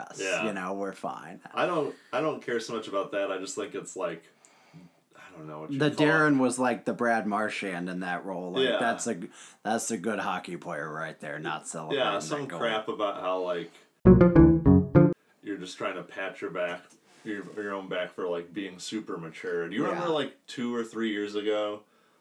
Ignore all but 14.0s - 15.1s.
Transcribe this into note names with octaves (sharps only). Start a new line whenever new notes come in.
C2 A#2 F#3
F3
D2 D3 E3
F#2 C#3
D3 F3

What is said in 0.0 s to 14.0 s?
us. Yeah. You know, we're fine. I don't. I don't care so much about that. I just think it's like, I don't know what you The call it. Darren was like the Brad Marchand in that role. Like Yeah. that's a that's a good hockey player right there, not celebrating. Yeah, some goal. crap about how like